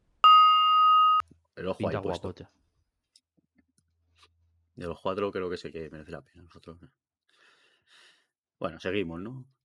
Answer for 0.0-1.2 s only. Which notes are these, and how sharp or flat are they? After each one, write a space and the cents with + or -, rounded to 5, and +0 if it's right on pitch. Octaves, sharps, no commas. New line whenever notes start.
D#6 +15